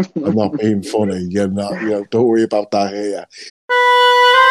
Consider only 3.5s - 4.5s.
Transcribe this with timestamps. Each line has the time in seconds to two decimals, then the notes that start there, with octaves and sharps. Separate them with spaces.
3.70 B4
4.34 C5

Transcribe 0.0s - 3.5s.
I'm not being funny. You're not. You know, don't worry about that here.